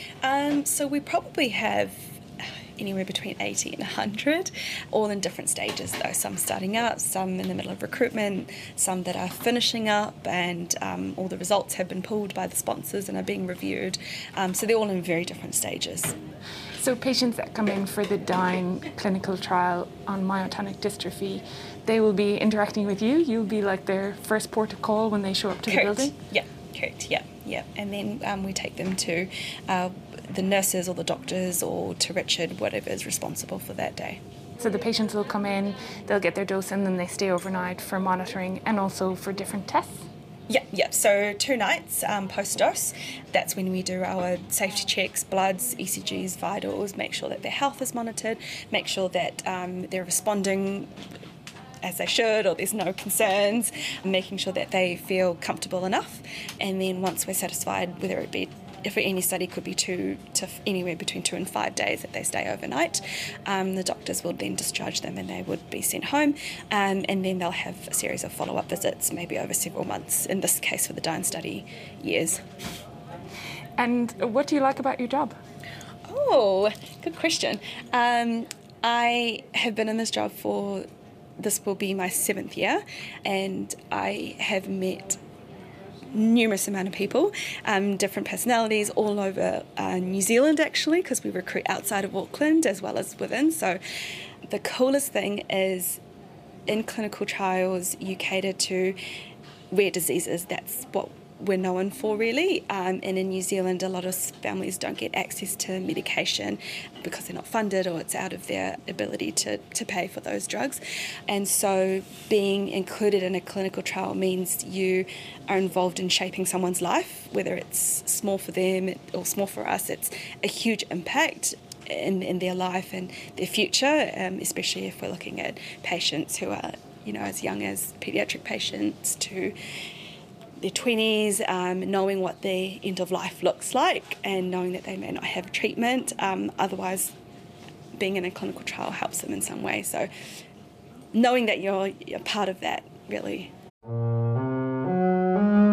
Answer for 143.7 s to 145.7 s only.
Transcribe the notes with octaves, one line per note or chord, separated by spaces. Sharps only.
A#2
C3
F#3
G#3